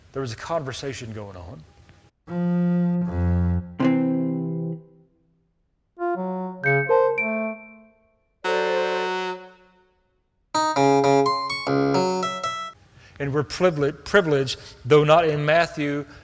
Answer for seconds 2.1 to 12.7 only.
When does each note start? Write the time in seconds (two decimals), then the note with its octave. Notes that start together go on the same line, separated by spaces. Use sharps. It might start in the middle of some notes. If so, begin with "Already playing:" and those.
2.29 F3
3.06 F2
3.80 C3 E3 C4
5.99 F4
6.17 F#3
6.64 C#3 G6 C#7
6.89 A#4 C5 A5
7.18 A3 D7
8.45 F#3 A4 C5 D5
10.55 D#4
10.76 C#3
11.04 C#3
11.26 C6
11.50 C#6
11.67 C#2
11.95 F#3
12.23 E5
12.44 E5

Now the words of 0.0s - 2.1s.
There was a conversation going on.